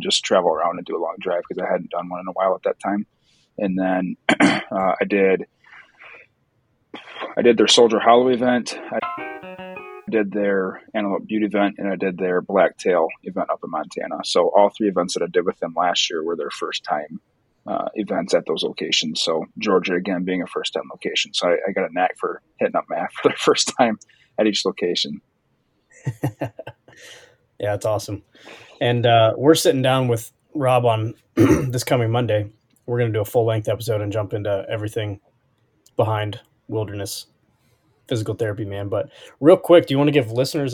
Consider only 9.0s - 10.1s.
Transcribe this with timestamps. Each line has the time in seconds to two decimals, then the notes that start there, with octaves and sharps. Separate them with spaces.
9.02 F5 C6 E6 F6
9.18 D#4 F#4 G4 B4 G5
9.43 F#3
9.59 F#3
9.76 F#4 G#4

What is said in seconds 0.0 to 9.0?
just travel around and do a long drive because I hadn't done one in a while at that time. And then uh, I did I did their Soldier Hollow event, I